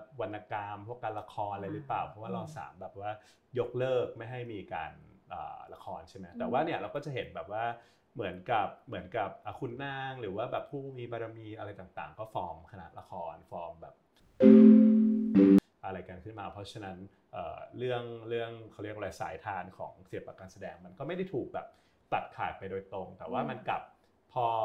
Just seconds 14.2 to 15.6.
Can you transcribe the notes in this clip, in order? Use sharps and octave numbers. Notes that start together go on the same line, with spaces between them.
A3 C4 G4 C5
G3 D4 G4 B4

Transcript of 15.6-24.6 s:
อะไรกันขึ้นมา เพราะฉะนั้นเรื่องเรื่องเขาเรียกอะไรสายทานของเสียบปการแสดงมันก็ไม่ได้ถูกแบบตัดขาดไปโดยตรง แต่ว่ามันกลับพอ